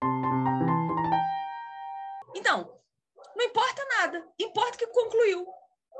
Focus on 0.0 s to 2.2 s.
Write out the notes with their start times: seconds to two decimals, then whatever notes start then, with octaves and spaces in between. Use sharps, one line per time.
0.02 C3 A5 C6
0.23 A5 C6
0.31 C3
0.46 G5 A#5
0.61 E3
0.68 A5 C6
0.89 E3 C6
0.97 A#5
1.04 A5
1.12 G5 A#5